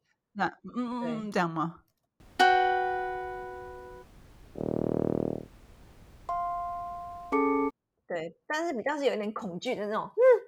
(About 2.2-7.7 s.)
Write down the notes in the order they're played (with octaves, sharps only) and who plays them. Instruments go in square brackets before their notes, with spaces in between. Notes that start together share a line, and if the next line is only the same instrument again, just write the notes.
[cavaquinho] F#4 B4 G5
[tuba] D#1
[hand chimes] F5 C6
C#4 G#4 A4 A5 D6 C#7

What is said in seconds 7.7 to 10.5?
对，但是比较是有一点恐惧的那种，嗯，